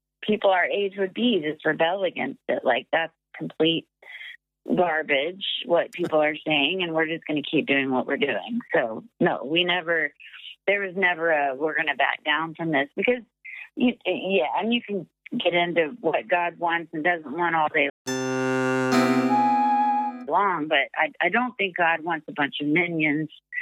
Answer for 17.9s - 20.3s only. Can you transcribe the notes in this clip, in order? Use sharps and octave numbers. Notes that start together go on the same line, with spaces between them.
C3 A5
B3 C4 E4
G#5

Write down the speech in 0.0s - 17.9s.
people our age would be just rebel against it. Like that's complete garbage what people are saying, and we're just going to keep doing what we're doing. So no, we never. There was never a we're going to back down from this because, you, yeah, and you can get into what God wants and doesn't want all day